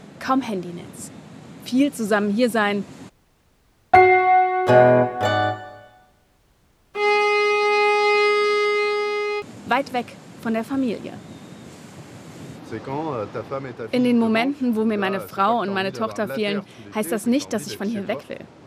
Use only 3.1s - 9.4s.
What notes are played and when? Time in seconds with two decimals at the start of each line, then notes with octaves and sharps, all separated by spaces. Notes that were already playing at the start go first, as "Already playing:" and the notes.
3.93 F#4 C7
4.67 E2 B2 G#3
5.21 G#2 D5 F#5
6.97 G#4 G#5